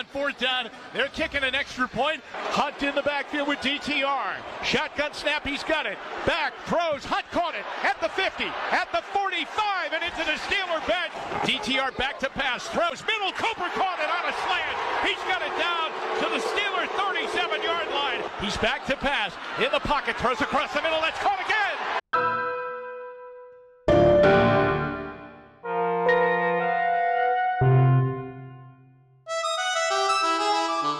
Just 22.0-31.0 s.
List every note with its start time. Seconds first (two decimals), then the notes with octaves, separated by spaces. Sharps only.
22.13 B4 E6 G6
23.88 D1 G#1 D4 F4 D5
24.23 A#1 D3 G4 F#6
25.65 F3 A#4
26.06 B4 A#6
26.61 F5 F#5
27.61 C3 F4
29.28 E5
29.44 D#6
29.58 F#5
29.75 E5
29.91 G4
30.09 E6
30.23 E4
30.39 G#4
30.53 E4
30.69 D6
30.83 D3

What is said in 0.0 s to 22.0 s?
fourth down. They're kicking an extra point. Hunt in the backfield with DTR. Shotgun snap, he's got it. Back, throws, Hunt caught it at the 50, at the 45, and into the Steeler bench. DTR back to pass, throws, middle, Cooper caught it on a slant. He's got it down to the Steeler 37 yard line. He's back to pass, in the pocket, throws across the middle, that's caught again.